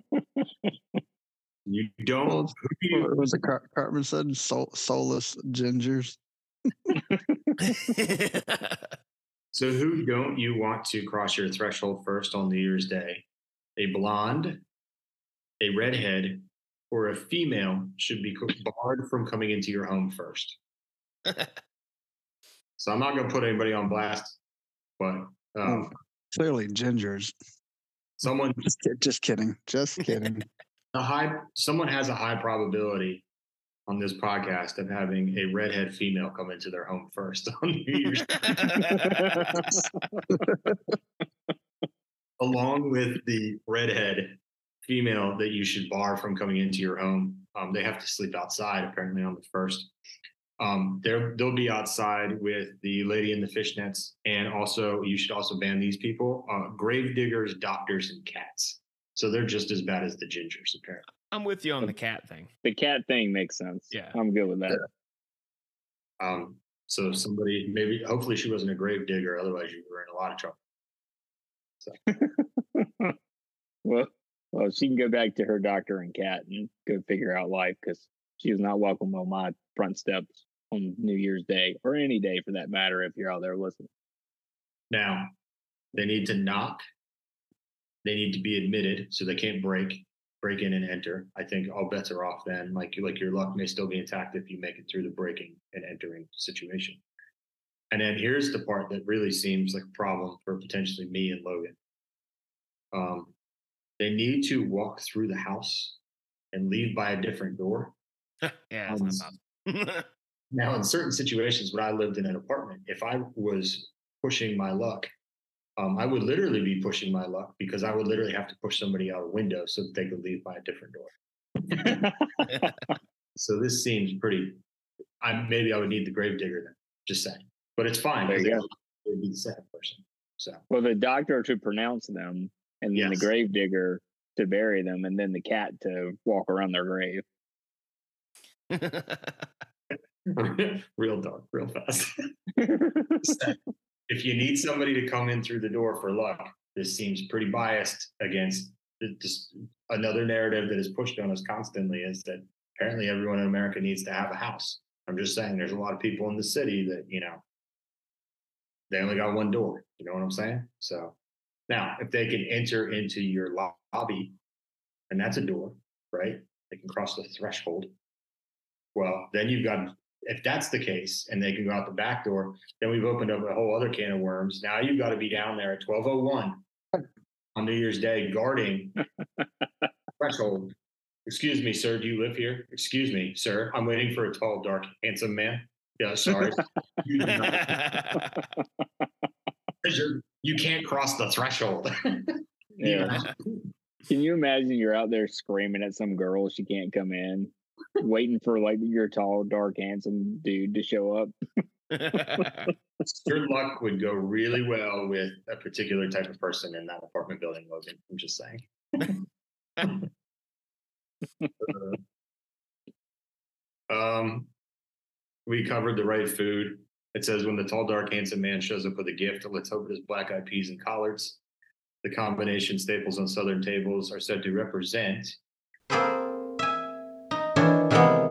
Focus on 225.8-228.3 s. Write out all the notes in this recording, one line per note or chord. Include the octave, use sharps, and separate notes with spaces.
A#3 C4 G#4 A4 B4 C5
E5 G#5
D#4
D#3 E3 D4 C#5
C3 D#3 E3 G#3 A#3 B3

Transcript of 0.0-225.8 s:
you don't. Well, it was a Car- Cartman said soul, soulless gingers. so, who don't you want to cross your threshold first on New Year's Day? A blonde, a redhead, or a female should be barred from coming into your home first. so, I'm not going to put anybody on blast, but um, clearly gingers. Someone just, just kidding. Just kidding. a high someone has a high probability on this podcast of having a redhead female come into their home first on New Year's. Along with the redhead female that you should bar from coming into your home. Um, they have to sleep outside apparently on the first. Um, they'll be outside with the lady in the fishnets, and also you should also ban these people: uh, grave diggers, doctors, and cats. So they're just as bad as the gingers, apparently. I'm with you on the cat thing. The cat thing makes sense. Yeah, I'm good with that. Um, so somebody maybe, hopefully, she wasn't a grave digger. Otherwise, you were in a lot of trouble. So. well, well, she can go back to her doctor and cat and go figure out life because she is not welcome on my front steps on New Year's Day or any day for that matter if you're out there listening. Now, they need to knock they need to be admitted, so they can't break break in and enter. I think all bets are off then. Like like your luck may still be intact if you make it through the breaking and entering situation. And then here's the part that really seems like a problem for potentially me and Logan. Um, they need to walk through the house and leave by a different door. yeah, that's not. Now, in certain situations, when I lived in an apartment, if I was pushing my luck, um, I would literally be pushing my luck because I would literally have to push somebody out a window so that they could leave by a different door. So this seems pretty. I maybe I would need the grave digger then. Just saying, but it's fine. There you go. It would be the second person. So well, the doctor to pronounce them, and then the Yes. grave digger to bury them, and then the cat to walk around their grave. real dark, real fast. if you need somebody to come in through the door for luck, this seems pretty biased against just another narrative that is pushed on us constantly is that apparently everyone in America needs to have a house. I'm just saying there's a lot of people in the city that, you know, they only got one door. You know what I'm saying? So now if they can enter into your lobby, and that's a door, right? They can cross the threshold. Well, then you've got if that's the case and they can go out the back door, then we've opened up a whole other can of worms. Now you've got to be down there at 1201 on New Year's Day guarding threshold. Excuse me, sir. Do you live here? Excuse me, sir. I'm waiting for a tall, dark, handsome man. Yeah, sorry. you, you can't cross the threshold. Yeah. Can you imagine you're out there screaming at some girl she can't come in, waiting for like your tall, dark, handsome dude to show up? Your luck would go really well with a particular type of person in that apartment building, Logan. I'm just saying. um, we covered the right food. It says when the tall, dark, handsome man shows up with a gift, let's hope it is black eyed peas and collards. The combination staples on southern tables are said to represent